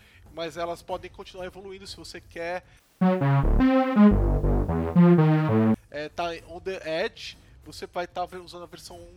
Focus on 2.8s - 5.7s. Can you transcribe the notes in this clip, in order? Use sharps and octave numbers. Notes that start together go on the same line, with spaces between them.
F#3
C#3
D1
C4
G#3
G1
G1
E2
F3
D#3
A2